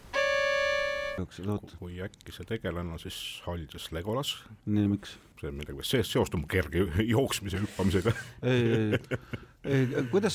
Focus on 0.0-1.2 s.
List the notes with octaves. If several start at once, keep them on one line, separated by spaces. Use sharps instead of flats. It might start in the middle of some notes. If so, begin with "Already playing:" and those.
C#5 D5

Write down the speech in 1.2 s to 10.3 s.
jooksjad, oot, kui äkki see tegelane on siis Haljas Legolas, nii miks? See on midagi, see seostub kerge jooksmise hüppamisega. kuidas